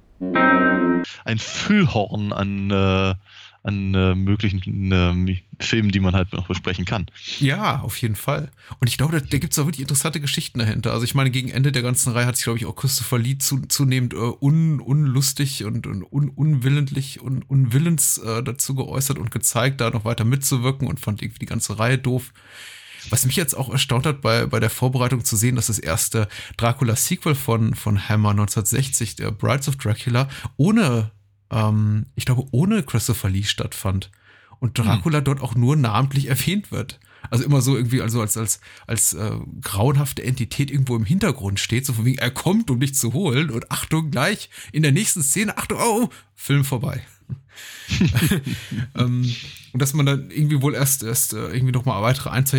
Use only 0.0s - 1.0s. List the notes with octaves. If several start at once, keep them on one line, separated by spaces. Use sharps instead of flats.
F#2
F2
F#2 C4 D#4
F#2
F2